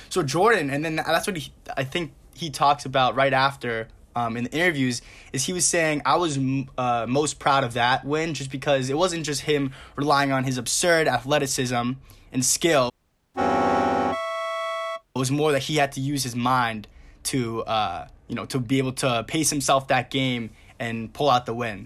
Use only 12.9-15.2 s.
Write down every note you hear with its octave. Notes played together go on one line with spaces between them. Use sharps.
E2 G2 C4 C#4 F#4
E5 C#6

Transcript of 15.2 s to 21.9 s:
It was more that he had to use his mind to uh, you know to be able to pace himself that game and pull out the win.